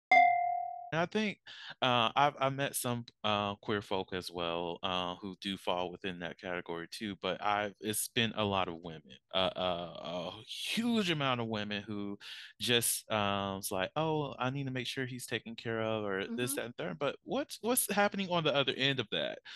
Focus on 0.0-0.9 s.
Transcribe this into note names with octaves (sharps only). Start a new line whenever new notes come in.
F5 F#5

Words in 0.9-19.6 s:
And I think uh, I've I met some uh, queer folk as well uh, who do fall within that category too. But I've it's been a lot of women, uh, uh, a huge amount of women who just um, it's like, oh, I need to make sure he's taken care of, or this, Mhm. that, and third. But what's what's happening on the other end of that?